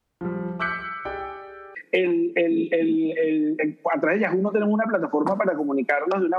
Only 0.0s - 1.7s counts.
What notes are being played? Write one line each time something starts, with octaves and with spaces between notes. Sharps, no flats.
F3 G3
D6 E6 F#6 G6 B6 C#7
G4 G#4 D5 G5